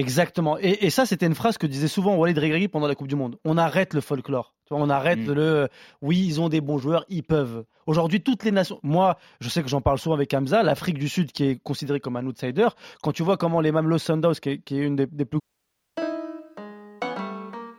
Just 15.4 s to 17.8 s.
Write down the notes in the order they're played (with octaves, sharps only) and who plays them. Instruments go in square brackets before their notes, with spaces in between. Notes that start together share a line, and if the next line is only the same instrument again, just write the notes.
[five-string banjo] D#4 E4
G#3
E3 B3 C#4 F#5
G3 A3
A#3